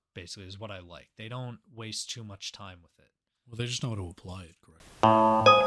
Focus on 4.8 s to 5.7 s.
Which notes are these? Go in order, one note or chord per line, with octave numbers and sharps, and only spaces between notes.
A2
C5 G#5 D#6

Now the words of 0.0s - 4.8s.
Basically, is what I like. They don't waste too much time with it. Well, they just know how to apply it, correct?